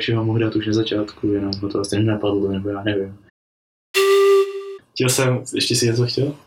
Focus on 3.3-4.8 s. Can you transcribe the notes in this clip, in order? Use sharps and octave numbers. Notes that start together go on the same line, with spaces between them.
G4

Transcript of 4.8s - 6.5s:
chtěl jsem, ještě si něco chtěl?